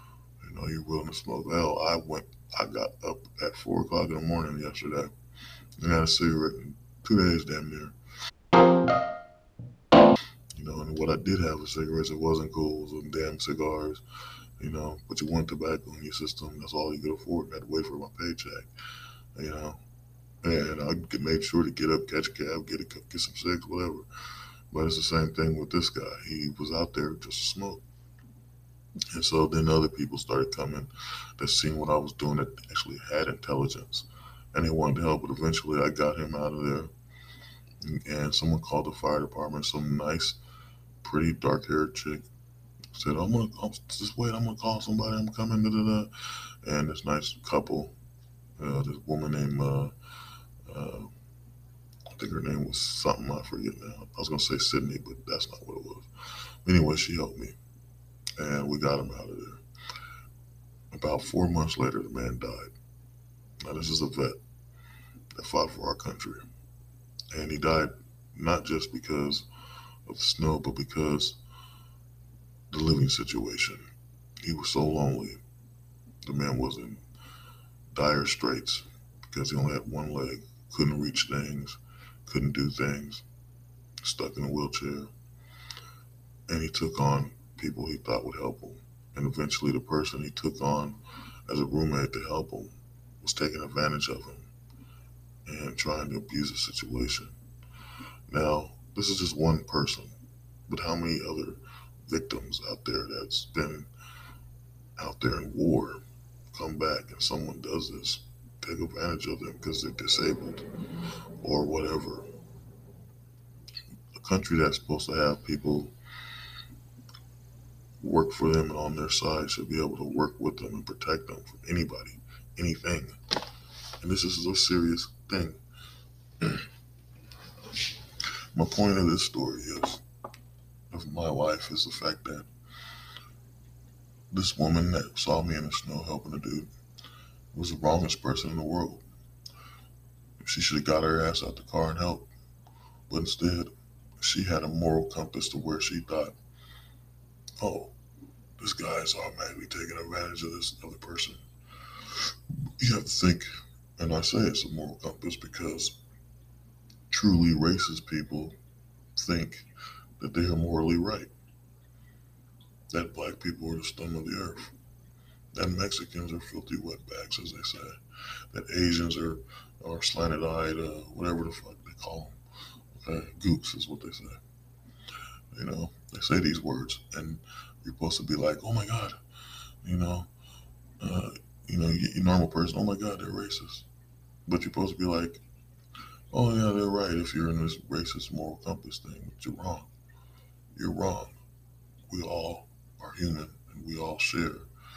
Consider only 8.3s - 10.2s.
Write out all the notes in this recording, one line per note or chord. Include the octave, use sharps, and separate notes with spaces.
F3 C4 G4 G#4 A#4
D#5 F5
E3 A3 B3 C4 D4 F4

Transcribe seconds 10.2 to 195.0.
You know, and what I did have was cigarettes. It wasn't cool. It was some damn cigars. You know, but you want tobacco in your system. That's all you could afford. I had to wait for my paycheck. You know, and I made sure to get up, catch a cab, get a, get some sex, whatever. But it's the same thing with this guy. He was out there just to smoke. And so then other people started coming that seen what I was doing that actually had intelligence and they wanted to help. But eventually I got him out of there. And someone called the fire department, some nice, pretty dark haired chick, said, I'm gonna just wait, I'm gonna call somebody, I'm coming, da, da, da. and this nice couple, uh, this woman named uh, uh, I think her name was something I forget now. I was gonna say Sydney, but that's not what it was. Anyway, she helped me, and we got him out of there. About four months later, the man died. Now this is a vet that fought for our country, and he died not just because of the snow, but because the living situation. He was so lonely. The man was in dire straits because he only had one leg, couldn't reach things, couldn't do things, stuck in a wheelchair. And he took on people he thought would help him. And eventually, the person he took on as a roommate to help him was taking advantage of him and trying to abuse the situation. Now, this is just one person, but how many other victims out there that's been out there in war come back and someone does this, take advantage of them because they're disabled or whatever. A country that's supposed to have people work for them and on their side should be able to work with them and protect them from anybody, anything. And this is a serious thing. My point of this story is of my life is the fact that this woman that saw me in the snow helping a dude was the wrongest person in the world. She should have got her ass out the car and helped. But instead, she had a moral compass to where she thought, oh, this guy is automatically taking advantage of this other person. You have to think, and I say it's a moral compass because truly racist people think that they are morally right. That black people are the scum of the earth. That Mexicans are filthy wetbacks, as they say. That Asians are, are slanted eyed, uh, whatever the fuck they call them. Okay? Gooks is what they say. You know, they say these words, and you're supposed to be like, oh my God, you know, uh, you know, you, normal person, oh my God, they're racist. But you're supposed to be like, oh yeah, they're right if you're in this racist moral compass thing, but you're wrong. You're wrong. We all are human and we all share